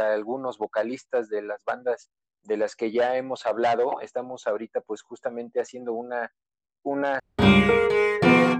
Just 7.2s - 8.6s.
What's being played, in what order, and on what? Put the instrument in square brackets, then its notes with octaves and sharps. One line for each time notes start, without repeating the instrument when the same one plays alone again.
[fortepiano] C#2 G2 [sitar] G#3 A#3
[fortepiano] A#4
[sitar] G#3
[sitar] B2 D#3 A#3 [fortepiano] F3 B3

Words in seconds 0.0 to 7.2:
a algunos vocalistas de las bandas de las que ya hemos hablado. Estamos ahorita pues justamente haciendo una, una